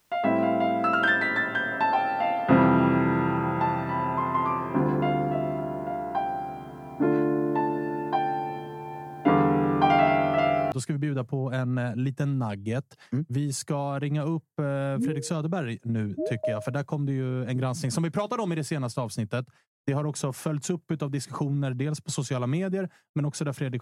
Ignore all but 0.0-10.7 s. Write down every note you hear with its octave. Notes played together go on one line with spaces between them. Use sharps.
F5
A2 G3 C4 E4 E5
F5
F5
E6
F6
G6
A6
B6
A6
G6
A5
G5
F5
F2 C3 E3 G3
A5
B5
C6
C6
D6
D2 D3 G3 C4 F4
F5
E5
F5
F5
G5
D3 A3 D4 F4
A5
G5
E2 D3 G3 F5
G5
F5
E5
F5
E5
F5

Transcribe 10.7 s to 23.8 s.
Då ska vi bjuda på en eh, liten nugget. Vi ska ringa upp eh, Fredrik Söderberg nu, tycker jag. För där kom det ju en granskning som vi pratade om i det senaste avsnittet. Det har också följts upp av diskussioner, dels på sociala medier, men också där Fredrik